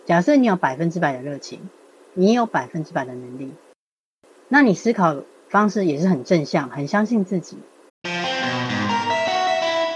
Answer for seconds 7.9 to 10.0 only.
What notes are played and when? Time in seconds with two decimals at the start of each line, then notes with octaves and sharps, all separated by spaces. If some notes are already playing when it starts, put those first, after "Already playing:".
8.05 F3
8.24 C4
8.43 B2
8.70 G#2
8.89 A#4
9.10 E5
9.28 F#4
9.47 E5
9.62 E4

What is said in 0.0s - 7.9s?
假设你有百分之百的热情，你有百分之百的能力，那你思考方式也是很正向，很相信自己。